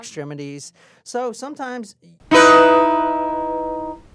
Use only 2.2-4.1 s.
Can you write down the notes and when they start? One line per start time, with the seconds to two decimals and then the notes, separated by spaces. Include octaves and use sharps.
2.31 D#4 E4 B4